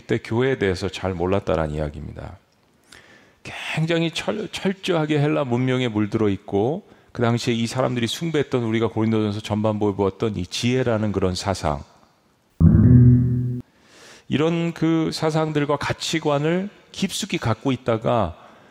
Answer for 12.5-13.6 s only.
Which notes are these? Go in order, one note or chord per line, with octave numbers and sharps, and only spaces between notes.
E2
G#2
A2
E2
B2